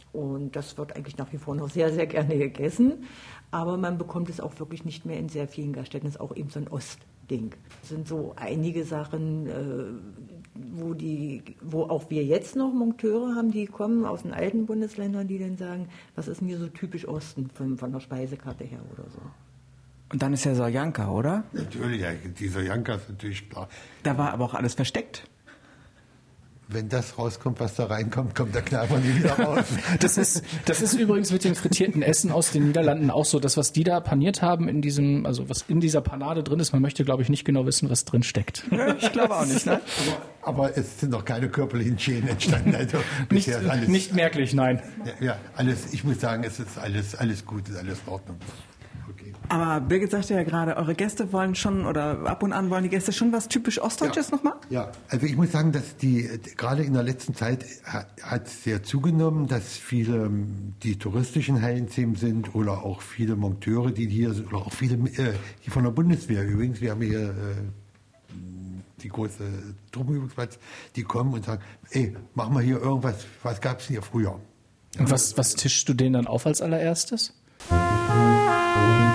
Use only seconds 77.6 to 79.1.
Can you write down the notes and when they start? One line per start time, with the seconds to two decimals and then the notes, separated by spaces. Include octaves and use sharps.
77.70 F2 F4
77.91 G#2
78.09 A#2 G#4
78.48 F4
78.75 G#2
78.87 A#2
78.99 A#2